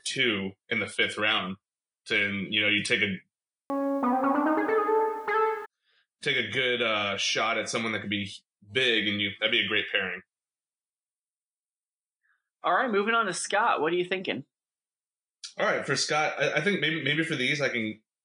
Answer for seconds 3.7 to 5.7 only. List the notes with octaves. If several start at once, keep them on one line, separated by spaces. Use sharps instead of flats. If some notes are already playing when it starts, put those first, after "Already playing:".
Already playing: C#4
B3
C4
C#4
D4
D#4
G#4
A4
G#4
A4
G#4
A4